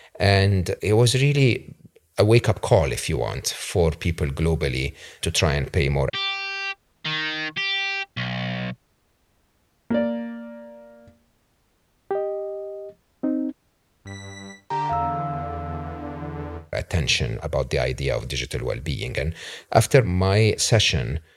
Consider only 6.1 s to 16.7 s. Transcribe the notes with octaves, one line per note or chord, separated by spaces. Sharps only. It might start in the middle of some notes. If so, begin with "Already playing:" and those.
G4
D#3
G4
B1
A#3 D5
G4 D#5
C4 D#4
G2 B6
D3 G4 A#5
E2 D3 F5 E6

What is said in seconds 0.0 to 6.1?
And it was really a wake up call, if you want, for people globally to try and pay more